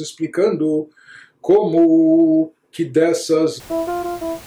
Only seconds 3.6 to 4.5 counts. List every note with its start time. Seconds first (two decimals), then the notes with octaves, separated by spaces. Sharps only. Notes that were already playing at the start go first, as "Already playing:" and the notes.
3.70 E4
3.88 F4
4.04 F4
4.21 E4